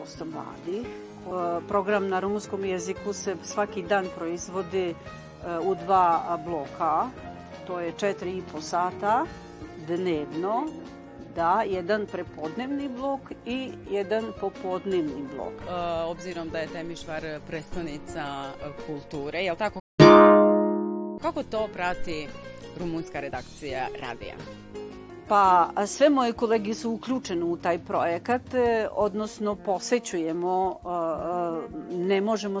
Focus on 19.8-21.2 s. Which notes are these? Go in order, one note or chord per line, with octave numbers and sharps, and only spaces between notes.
G#3 D#4 F4 D6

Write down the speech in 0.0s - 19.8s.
mladih. Program na rumunskom jeziku se svaki dan proizvodi u dva bloka, to je 4,5 sata dnevno da jedan prepodnevni blok i jedan popodnevni blok. E, obzirom da je Temišvar predstavnica kulture, je li tako?